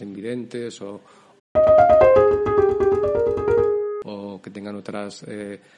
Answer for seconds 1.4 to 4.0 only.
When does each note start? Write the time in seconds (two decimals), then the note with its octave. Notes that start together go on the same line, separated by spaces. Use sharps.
1.55 D#5
1.67 D#5
1.78 F5
1.90 D#5
2.01 C5
2.16 G#4
2.31 G#4
2.46 G#4
2.58 G4
2.69 G#4
2.80 G4
2.92 G#4
3.03 D5
3.15 A#4
3.27 G#4
3.37 G#4
3.48 A#4
3.57 G#4